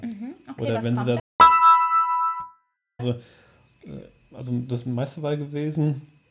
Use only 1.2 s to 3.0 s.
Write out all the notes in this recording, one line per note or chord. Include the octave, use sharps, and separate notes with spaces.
B5 E6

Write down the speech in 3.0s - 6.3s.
so, äh, also das meiste war gewesen,